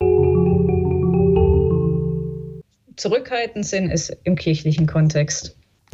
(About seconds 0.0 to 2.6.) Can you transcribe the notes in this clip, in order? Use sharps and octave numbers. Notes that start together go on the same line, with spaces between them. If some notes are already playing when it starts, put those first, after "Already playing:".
F2 F#4 G#4
C#3
F#4 G#4
F3
G4
F2
F2 F#4
C#3
F#4
F3
G4
F2
D2 G4 A4
C#3
E3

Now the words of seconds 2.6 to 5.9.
zurückhaltend sind, ist im kirchlichen Kontext.